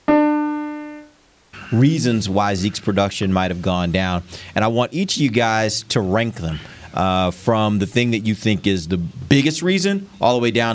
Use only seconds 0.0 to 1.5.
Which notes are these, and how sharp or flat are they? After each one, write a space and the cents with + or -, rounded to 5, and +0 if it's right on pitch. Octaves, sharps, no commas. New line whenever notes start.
D4 +30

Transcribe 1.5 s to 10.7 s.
reasons why Zeke's production might have gone down, and I want each of you guys to rank them. Uh, from the thing that you think is the biggest reason all the way down